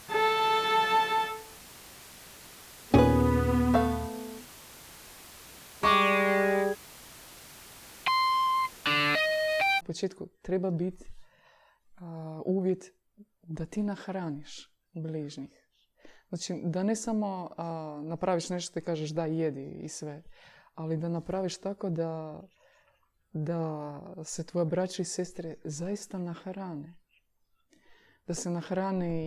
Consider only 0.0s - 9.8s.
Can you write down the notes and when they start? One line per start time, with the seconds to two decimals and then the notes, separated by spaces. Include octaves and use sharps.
0.11 A4 A5
2.94 D#2 A#2 B3 C#4 G#4 B4
3.74 A3 F5
5.83 G3 G#3 C#6 D6
8.08 C6
8.87 D3
9.15 D#5
9.61 G5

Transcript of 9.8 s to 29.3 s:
početku, treba biti uvjet da ti nahraniš bližnjih. Znači, da ne samo napraviš nešto i kažeš da jedi i sve, ali da napraviš tako da, da se tvoje braće i sestre zaista nahrane. Da se nahrane